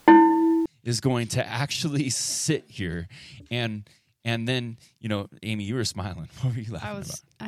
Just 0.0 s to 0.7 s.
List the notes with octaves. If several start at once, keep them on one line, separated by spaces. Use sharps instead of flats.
E4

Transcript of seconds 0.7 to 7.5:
is going to actually sit here and and then you know amie you were smiling what were you laughing I was about